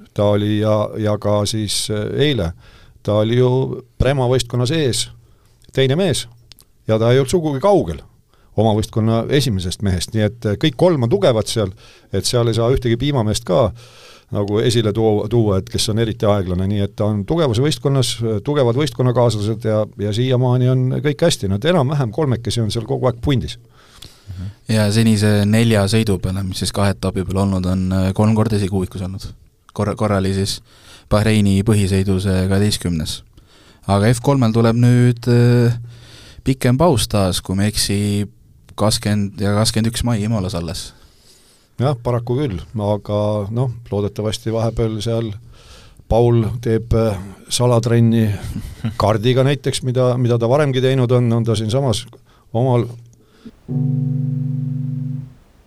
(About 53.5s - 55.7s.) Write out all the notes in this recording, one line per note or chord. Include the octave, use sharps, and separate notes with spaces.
B2 D3 B3